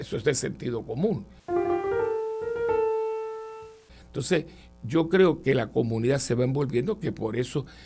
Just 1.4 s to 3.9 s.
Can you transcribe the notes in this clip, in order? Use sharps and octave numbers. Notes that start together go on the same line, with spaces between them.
F4
G4
F4
G4
G4
A#4
A4
A#4
A#4
A4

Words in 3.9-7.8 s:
Entonces, yo creo que la comunidad se va envolviendo, que por eso